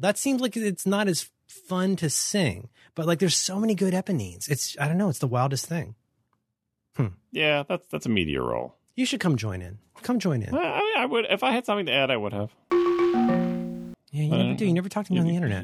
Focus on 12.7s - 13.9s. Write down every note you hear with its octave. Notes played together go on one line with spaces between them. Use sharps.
F4
F4
F4
A#3
F3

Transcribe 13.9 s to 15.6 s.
Yeah, you never do. You never talk to me on the internet.